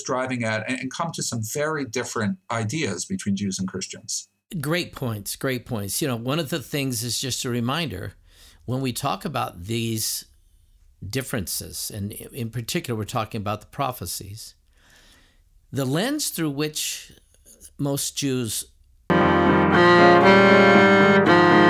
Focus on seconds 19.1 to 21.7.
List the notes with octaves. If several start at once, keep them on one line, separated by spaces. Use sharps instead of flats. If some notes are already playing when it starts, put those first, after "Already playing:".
Already playing: F2 D#3 F3 G3
F2
D#3 G3
A#2 F3
G#3 C#4 F4
A#2 G3
G#3 C#4 F4
G#2
D#3 G#3
G#2 F3
D#3 G#3